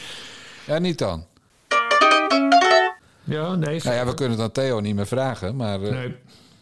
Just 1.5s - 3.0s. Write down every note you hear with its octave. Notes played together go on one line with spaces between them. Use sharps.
A#3 D5
D5
D#4 G4
D#5
C#4 E5
F5
F#4 A4
E5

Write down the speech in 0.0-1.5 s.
Ja, niet dan.